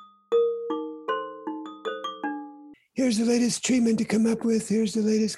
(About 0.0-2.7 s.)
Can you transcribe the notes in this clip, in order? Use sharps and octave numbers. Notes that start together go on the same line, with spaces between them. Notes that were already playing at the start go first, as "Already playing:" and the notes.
Already playing: D#6
A#4 D#6
D#4 D6
A4 C5 C6
D#4
D#6
A4 C5 D#6
D6
D4